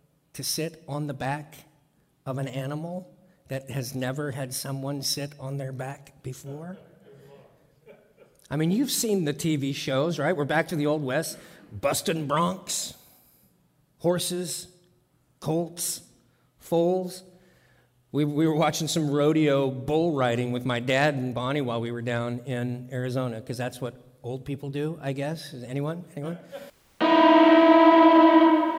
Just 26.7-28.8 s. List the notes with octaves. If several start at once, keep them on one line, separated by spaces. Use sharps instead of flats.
D#4 E4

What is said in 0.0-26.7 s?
to sit on the back of an animal that has never had someone sit on their back before? I mean, you've seen the TV shows, right? We're back to the Old West busting broncs, horses, colts, foals. We, we were watching some rodeo bull riding with my dad and Bonnie while we were down in Arizona, because that's what old people do, I guess. Is anyone? Anyone?